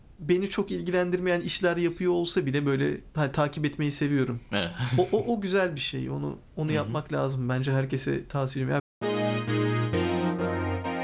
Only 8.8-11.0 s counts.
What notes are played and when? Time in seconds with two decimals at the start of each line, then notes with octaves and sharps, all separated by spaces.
9.01 A#2 G#3 D#4 G#4 D#5
9.47 A#2 G#3 D#4 G#4 D#5
9.92 F#2 F3 C4 D#4 A#4
10.38 F#2 F3 C4 D#4 A#4
10.84 F3 C4 D#4 A#4